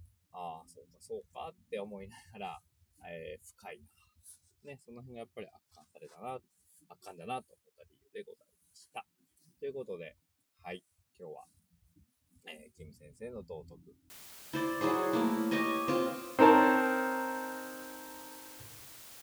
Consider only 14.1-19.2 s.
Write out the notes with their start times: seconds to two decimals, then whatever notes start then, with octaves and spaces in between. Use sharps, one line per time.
14.53 E4 C5 D5
14.81 F#3 E4 G#4 C5
15.13 A3 A#3 E4
15.51 G4 C#5 D#5 G#5
15.88 C4 F4
16.39 C4 D#4 A#4 C#5 A5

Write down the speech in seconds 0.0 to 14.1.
ああ、そうか、そうかって思いながら、えー、深いな。ね、その辺がやっぱり圧巻されたな、圧巻だなと思った理由でございました。ということで、はい、今日は、えー、キム先生の道徳